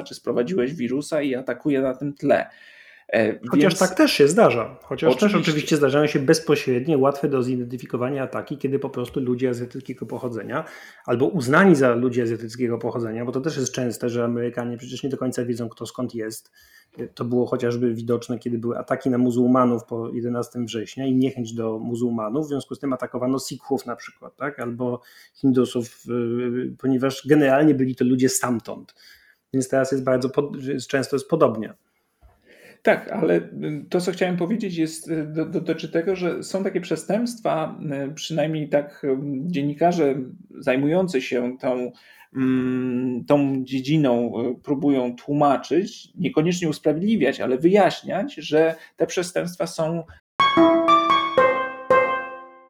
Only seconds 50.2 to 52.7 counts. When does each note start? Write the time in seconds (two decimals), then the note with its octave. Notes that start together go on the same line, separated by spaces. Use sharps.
50.40 C#6
50.57 E4
50.88 D6
51.10 C#6
51.38 C5
51.90 C5